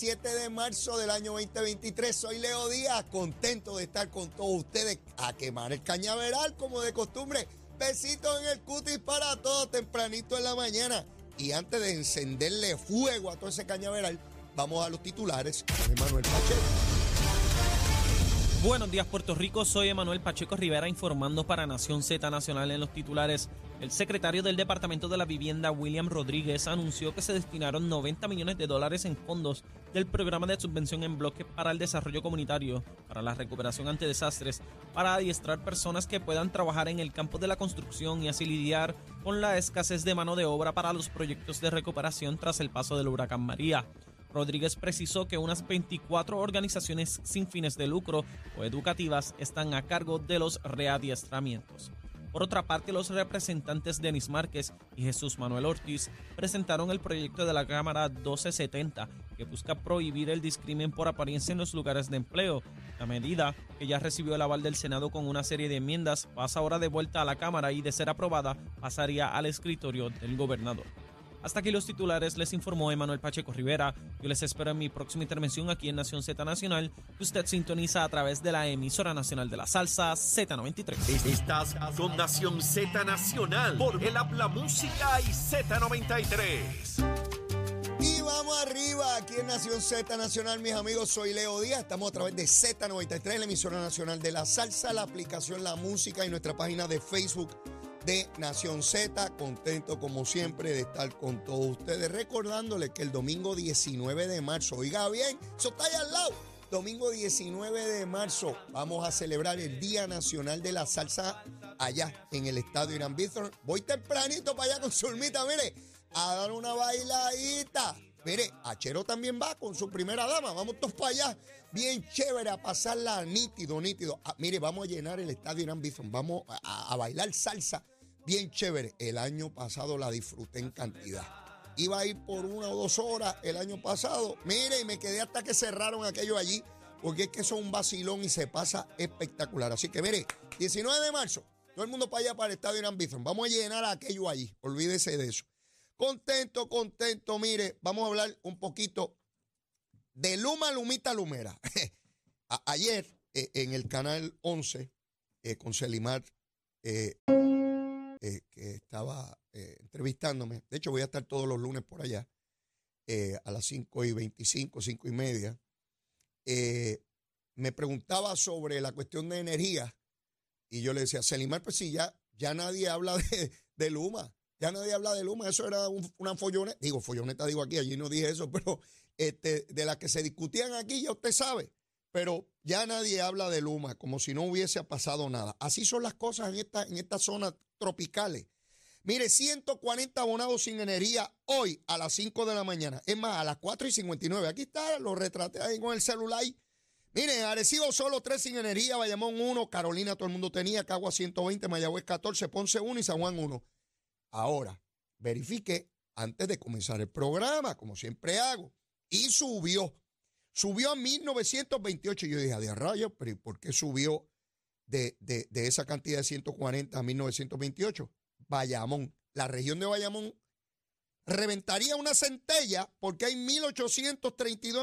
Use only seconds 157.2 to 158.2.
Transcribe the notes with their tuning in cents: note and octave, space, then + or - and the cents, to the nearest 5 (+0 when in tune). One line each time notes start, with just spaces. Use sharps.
C#4 -40